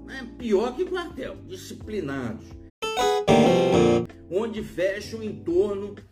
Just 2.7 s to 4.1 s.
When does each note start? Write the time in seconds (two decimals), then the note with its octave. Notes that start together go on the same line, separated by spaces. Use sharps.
2.83 A4
2.97 G#4 B4 F#5
3.28 D#2 A2 D3 D#3 G3 A#3
3.44 C2 B2 F3
3.73 F2 A#2 D3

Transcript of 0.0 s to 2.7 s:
É pior que quartel, disciplinados,